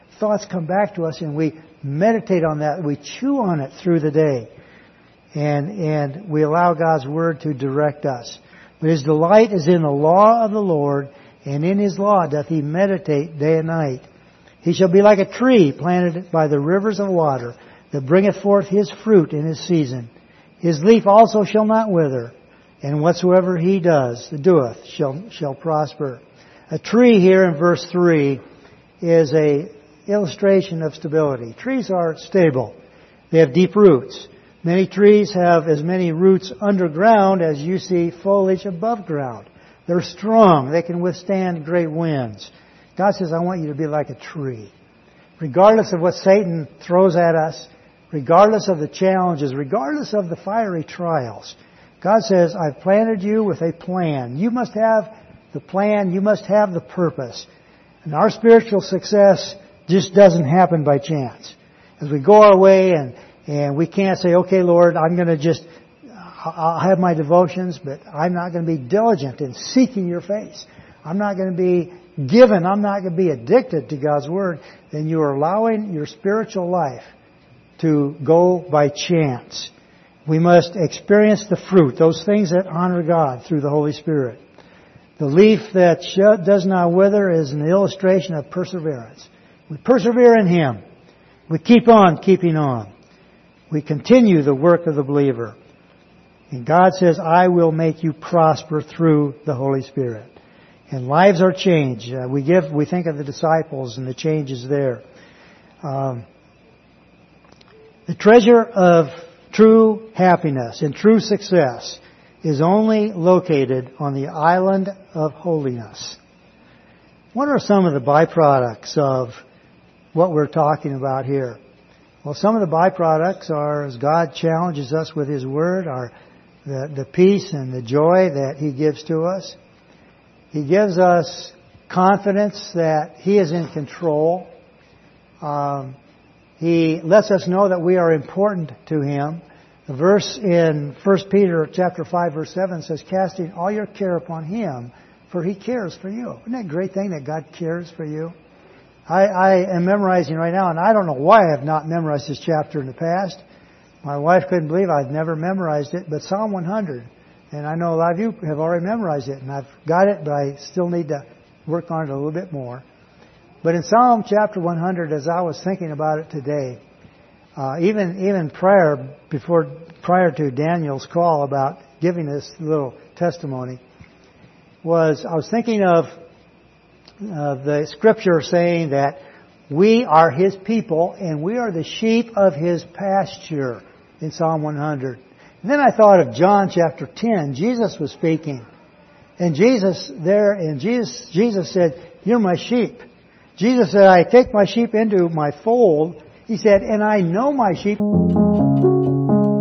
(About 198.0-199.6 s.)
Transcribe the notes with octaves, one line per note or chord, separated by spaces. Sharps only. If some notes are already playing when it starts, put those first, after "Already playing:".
Already playing: G#3
F2
G#3
C#3
F#4
C#3
G#3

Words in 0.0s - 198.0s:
thoughts come back to us and we meditate on that. We chew on it through the day. And, and we allow God's Word to direct us. But His delight is in the law of the Lord, and in His law doth He meditate day and night. He shall be like a tree planted by the rivers of water, that bringeth forth his fruit in his season. His leaf also shall not wither, and whatsoever he does, doeth, shall, shall prosper. A tree here in verse 3 is a illustration of stability. Trees are stable. They have deep roots. Many trees have as many roots underground as you see foliage above ground. They're strong. They can withstand great winds. God says, I want you to be like a tree. Regardless of what Satan throws at us, regardless of the challenges, regardless of the fiery trials. God says, I've planted you with a plan. You must have the plan. You must have the purpose. And our spiritual success just doesn't happen by chance. As we go our way and, and we can't say, okay, Lord, I'm going to just, I'll have my devotions, but I'm not going to be diligent in seeking your face. I'm not going to be given, I'm not going to be addicted to God's Word. Then you are allowing your spiritual life to go by chance. We must experience the fruit, those things that honor God through the Holy Spirit. The leaf that does not wither is an illustration of perseverance. We persevere in Him. We keep on keeping on. We continue the work of the believer. And God says, I will make you prosper through the Holy Spirit. And lives are changed. Uh, we give, we think of the disciples and the changes there. Um, the treasure of true happiness and true success is only located on the island of holiness. What are some of the byproducts of what we're talking about here? Well, some of the byproducts are as God challenges us with His Word, are the, the peace and the joy that He gives to us. He gives us confidence that He is in control. Um, he lets us know that we are important to Him. The verse in 1 Peter chapter 5 verse 7 says, casting all your care upon Him, for He cares for you. Isn't that a great thing that God cares for you? I, I am memorizing right now, and I don't know why I have not memorized this chapter in the past. My wife couldn't believe I'd never memorized it, but Psalm 100. And I know a lot of you have already memorized it, and I've got it, but I still need to work on it a little bit more. But in Psalm chapter 100, as I was thinking about it today, uh, even even prior before prior to Daniel's call about giving this little testimony, was I was thinking of uh, the scripture saying that we are His people and we are the sheep of His pasture in Psalm 100. And then I thought of John chapter 10. Jesus was speaking. And Jesus there, and Jesus, Jesus said, you're my sheep. Jesus said, I take my sheep into my fold. He said, and I know my sheep.